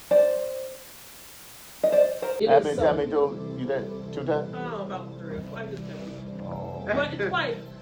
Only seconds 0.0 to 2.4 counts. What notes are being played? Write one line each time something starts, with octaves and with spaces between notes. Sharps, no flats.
C5 D5
D#5
C5 D5
A#4 C5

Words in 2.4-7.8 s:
It How is many so. times he told you that? Two times? Oh, about three or four. I just Oh. But twice.